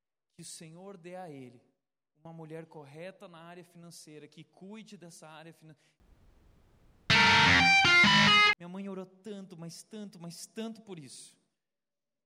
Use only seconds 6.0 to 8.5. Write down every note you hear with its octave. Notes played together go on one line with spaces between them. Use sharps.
A3 A#4
F2
G5
F4
G#3 B5
G#4